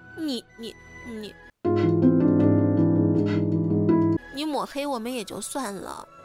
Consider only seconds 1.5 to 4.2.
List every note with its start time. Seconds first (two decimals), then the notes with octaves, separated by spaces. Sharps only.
1.65 G#2 F4
1.83 E3
2.02 E3 C4
2.20 G#2 D4
2.39 G#2 D4
2.58 E3
2.77 E3
2.96 G#2
3.15 G#2
3.33 E3
3.52 E3
3.70 G#2
3.89 G#2 E4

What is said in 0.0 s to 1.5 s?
你你你。你